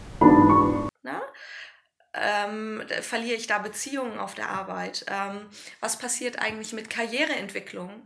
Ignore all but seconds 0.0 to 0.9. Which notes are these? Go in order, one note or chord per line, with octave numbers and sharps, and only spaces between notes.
G#2 E3 B3 D4 B5
C#6